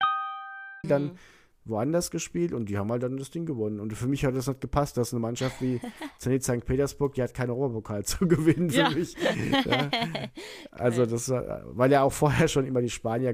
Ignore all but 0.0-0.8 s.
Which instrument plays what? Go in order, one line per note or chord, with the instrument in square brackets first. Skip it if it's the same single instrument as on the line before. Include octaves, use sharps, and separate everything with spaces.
[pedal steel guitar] G5 D#6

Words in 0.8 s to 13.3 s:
Mhm. dann woanders gespielt und die haben halt dann das Ding gewonnen. Und für mich hat das nicht gepasst, dass eine Mannschaft wie Zenit St. Petersburg, die hat keinen Europapokal zu gewinnen für Ja. mich. Ja. Also das, war- weil ja auch vorher schon immer die Spanier